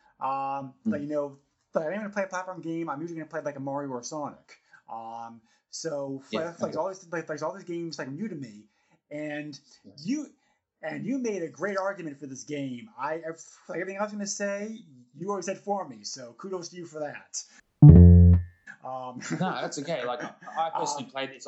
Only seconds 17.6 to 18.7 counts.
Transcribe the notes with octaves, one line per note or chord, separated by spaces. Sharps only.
D3
E2
F2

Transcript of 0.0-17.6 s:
Um, mm. But you know, but I'm going to play a platform game. I'm usually going to play like a Mario or Sonic. Um, so yeah, like, okay. all these like, like all these games like new to me, and yeah. you and you made a great argument for this game. I like everything I was going to say, you always said for me, so kudos to you for that.